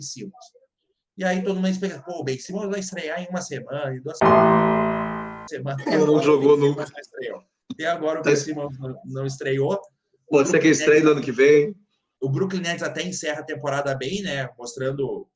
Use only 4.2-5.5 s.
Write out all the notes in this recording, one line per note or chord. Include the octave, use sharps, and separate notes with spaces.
A1 C6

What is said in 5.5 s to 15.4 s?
semanas. Não jogou nunca. Até agora o Ben Simmons não estreou. Pode ser que estreie no ano que vem. O Brooklyn Nets até encerra a temporada bem, né? Mostrando